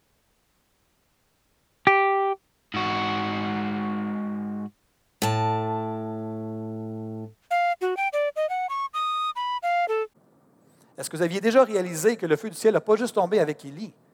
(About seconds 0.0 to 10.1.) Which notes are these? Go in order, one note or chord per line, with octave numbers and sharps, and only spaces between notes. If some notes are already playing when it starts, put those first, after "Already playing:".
G4
G#2 F#4
A2 A5
F5
F#4
G5
D5
D#5
F#5
C#6
D#6
B5
F5
A4